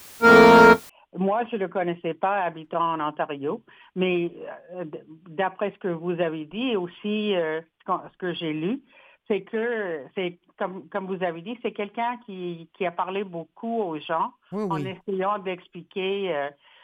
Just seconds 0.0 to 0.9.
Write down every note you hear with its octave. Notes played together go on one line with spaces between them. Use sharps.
F2 A2 A#3 A#4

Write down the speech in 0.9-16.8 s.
moi, je ne le connaissais pas habitant en Ontario, mais euh, d'après ce que vous avez dit et aussi euh, ce que j'ai lu, c'est que c'est comme comme vous avez dit, c'est quelqu'un qui qui a parlé beaucoup aux gens Oui, en essayant d'expliquer